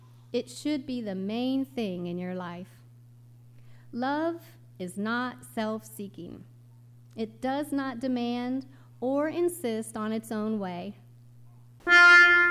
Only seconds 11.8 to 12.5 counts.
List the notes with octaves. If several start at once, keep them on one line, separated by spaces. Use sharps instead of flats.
F4